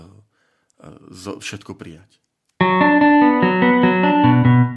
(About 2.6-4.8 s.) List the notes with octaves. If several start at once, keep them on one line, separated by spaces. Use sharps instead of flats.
F#3
D4
D4
B3
F#3
B3
F#3
D4
B2
B2